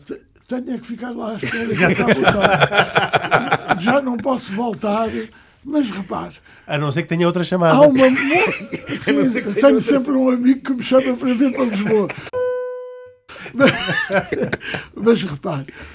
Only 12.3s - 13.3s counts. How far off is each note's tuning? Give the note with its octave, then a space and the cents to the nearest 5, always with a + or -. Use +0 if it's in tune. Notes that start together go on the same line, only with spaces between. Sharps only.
B4 +20